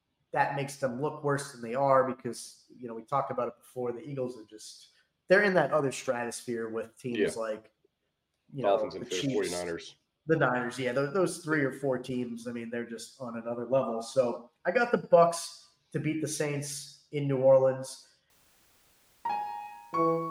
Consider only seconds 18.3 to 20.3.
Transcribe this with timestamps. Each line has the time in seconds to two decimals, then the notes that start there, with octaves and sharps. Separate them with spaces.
19.25 G#5 A#5
19.94 E3 C#6